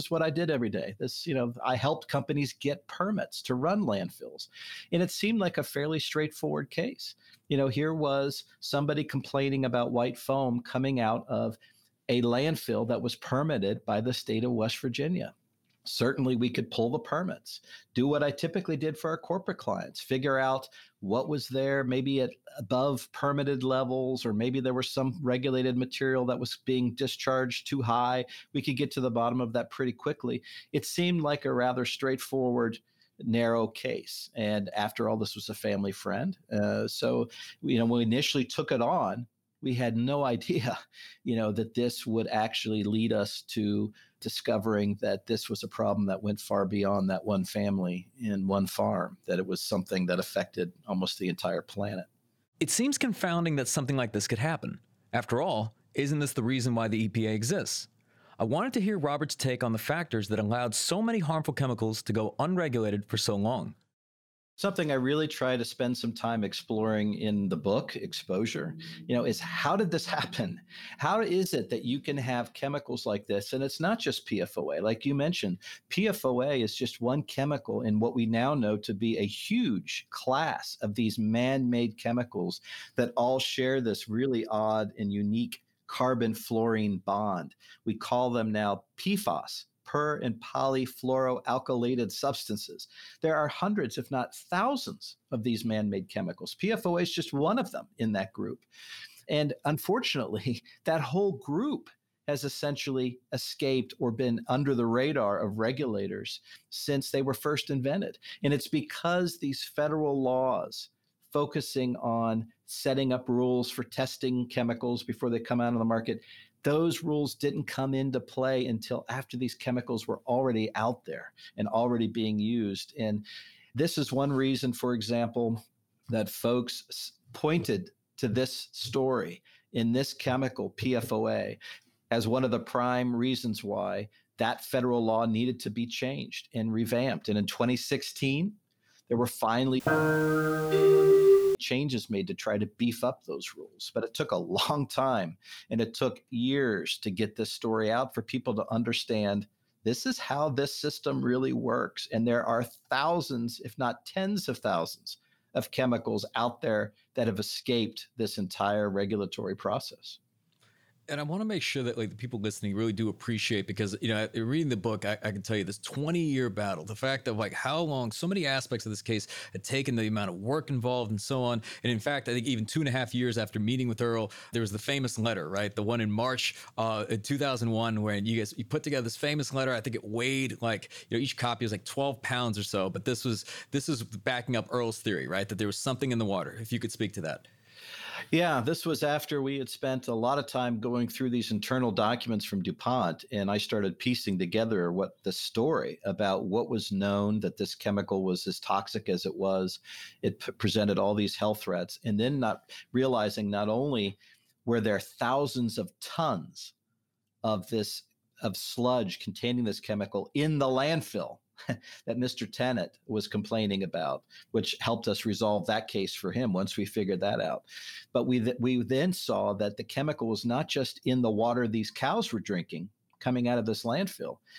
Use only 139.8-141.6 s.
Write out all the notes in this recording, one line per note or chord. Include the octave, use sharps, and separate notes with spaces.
D#3
G4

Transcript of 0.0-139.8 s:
is what I did every day. This, you know, I helped companies get permits to run landfills. And it seemed like a fairly straightforward case. You know, here was somebody complaining about white foam coming out of a landfill that was permitted by the state of West Virginia certainly we could pull the permits do what i typically did for our corporate clients figure out what was there maybe at above permitted levels or maybe there was some regulated material that was being discharged too high. We could get to the bottom of that pretty quickly. It seemed like a rather straightforward narrow case and after all this was a family friend uh, so you know when we initially took it on we had no idea, you know, that this would actually lead us to discovering that this was a problem that went far beyond that one family in one farm, that it was something that affected almost the entire planet. It seems confounding that something like this could happen. After all, isn't this the reason why the EPA exists? I wanted to hear Robert's take on the factors that allowed so many harmful chemicals to go unregulated for so long something I really try to spend some time exploring in the book, Exposure, you know, is how did this happen? How is it that you can have chemicals like this? And it's not just PFOA. Like you mentioned, PFOA is just one chemical in what we now know to be a huge class of these man made chemicals that all share this really odd and unique carbon fluorine bond. We call them now PFAS per and polyfluoroalkylated substances. There are hundreds, if not thousands, of these man made chemicals. PFOA is just one of them in that group. And unfortunately, that whole group has essentially escaped or been under the radar of regulators since they were first invented. And it's because these federal laws focusing on setting up rules for testing chemicals before they come out on the market those rules didn't come into play until after these chemicals were already out there and already being used. And this is one reason, for example, that folks pointed to this story in this chemical, PFOA, as one of the prime reasons why that federal law needed to be changed and revamped. And in 2016, there were finally